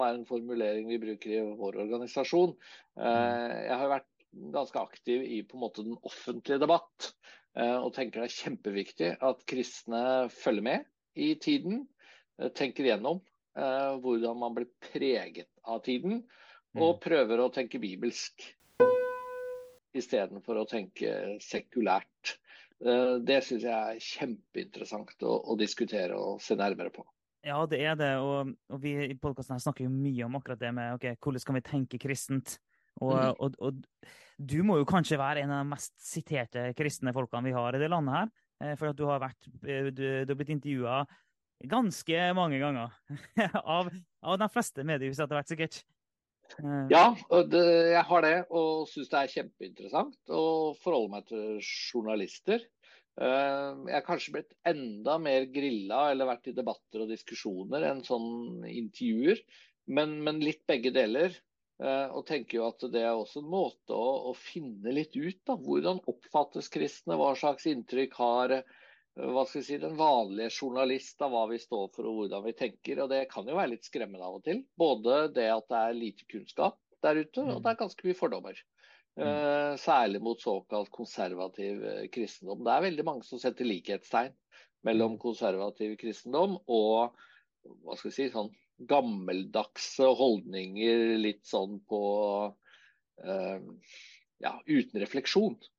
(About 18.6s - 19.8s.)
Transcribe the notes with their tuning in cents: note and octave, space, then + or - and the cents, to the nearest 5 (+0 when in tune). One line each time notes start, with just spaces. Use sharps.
B4 +25